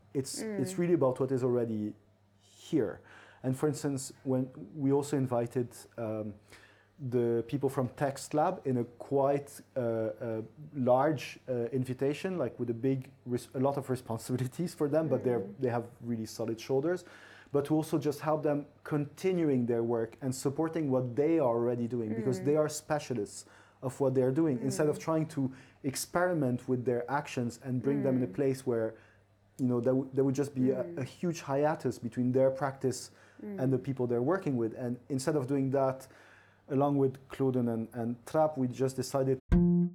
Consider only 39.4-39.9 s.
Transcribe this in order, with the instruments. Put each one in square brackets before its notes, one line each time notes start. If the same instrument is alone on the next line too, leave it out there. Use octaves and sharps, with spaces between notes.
[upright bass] F3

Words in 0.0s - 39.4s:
It's it's really about what is already here. And for instance, when we also invited um, the people from Text Lab in a quite uh, uh, large uh, invitation, like with a big, a lot of responsibilities for them, but they're they have really solid shoulders. But to also just help them continuing their work and supporting what they are already doing, because they are specialists of what they are doing, instead of trying to experiment with their actions and bring them in a place where you know, there, there would just be a, a huge hiatus between their practice and the people they're working with. And instead of doing that, along with Kloden and, and Trapp, we just decided